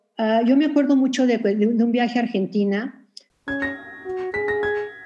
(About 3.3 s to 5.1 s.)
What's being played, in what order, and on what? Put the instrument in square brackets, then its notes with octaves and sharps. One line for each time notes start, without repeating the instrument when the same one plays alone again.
[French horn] C#4 [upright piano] G#6
[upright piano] A#6
[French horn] F#4
[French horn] G#4 [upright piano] B6
[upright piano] A#6
G#6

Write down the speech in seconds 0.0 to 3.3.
Ah, yo me acuerdo mucho de, un viaje a Argentina,